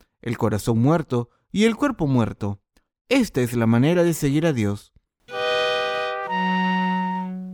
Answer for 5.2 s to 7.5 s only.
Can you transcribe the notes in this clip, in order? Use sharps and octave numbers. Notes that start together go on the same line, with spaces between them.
G4 B4 D#5
F#3 A#5